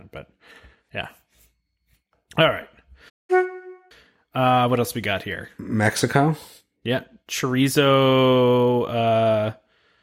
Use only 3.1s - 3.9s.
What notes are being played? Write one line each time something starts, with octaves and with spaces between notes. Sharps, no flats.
F#4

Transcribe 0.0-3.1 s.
but yeah. All right.